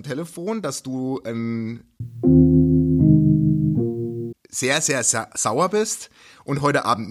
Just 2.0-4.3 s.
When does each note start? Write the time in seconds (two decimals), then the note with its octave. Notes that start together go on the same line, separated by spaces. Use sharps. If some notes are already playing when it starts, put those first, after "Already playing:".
Already playing: A#2
2.24 D#2 D#3 C4 F4
2.99 F2 C3 D#3 G#3 D#4
3.75 A#2 A#3 F4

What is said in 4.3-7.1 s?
sehr, sehr, sehr sauer bist und heute Abend